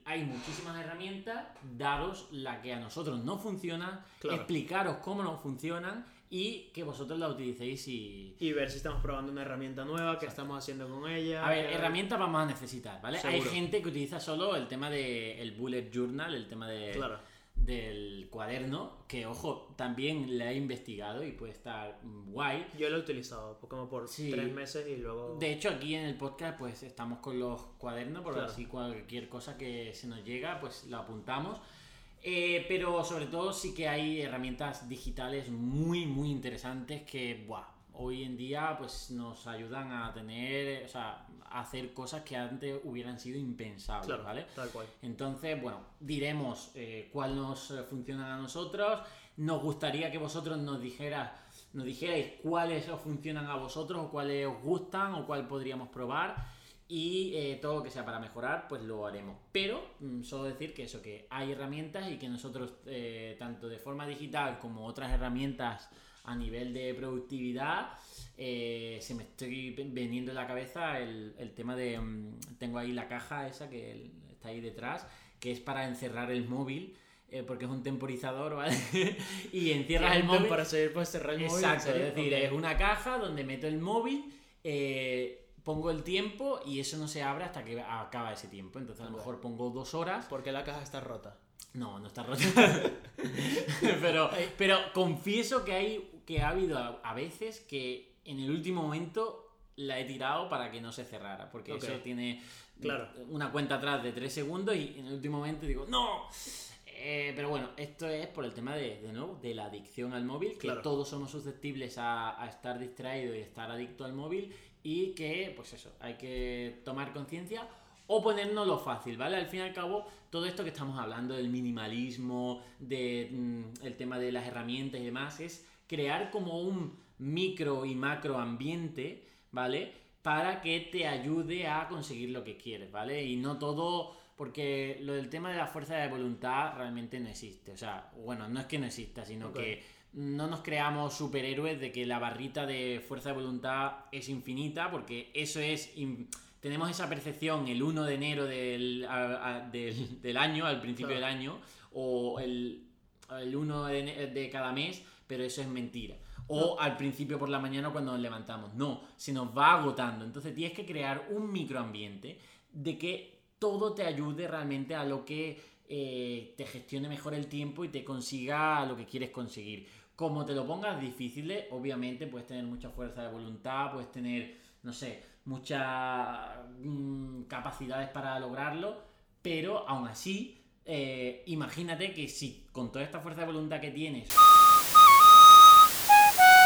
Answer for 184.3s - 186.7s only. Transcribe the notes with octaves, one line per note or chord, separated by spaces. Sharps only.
D#6
D#6
C#6
D#6
G#5
F#5